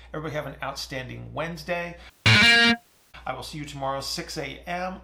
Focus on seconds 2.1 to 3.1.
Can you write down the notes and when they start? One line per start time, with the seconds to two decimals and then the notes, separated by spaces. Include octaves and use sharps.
2.26 A2
2.35 G#3
2.43 A#3